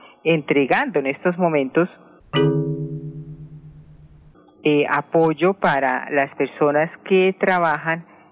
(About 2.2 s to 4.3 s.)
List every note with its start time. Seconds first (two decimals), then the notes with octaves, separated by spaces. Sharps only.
2.33 D3 D#3 C4 E4 G#4 A4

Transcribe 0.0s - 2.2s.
entregando en estos momentos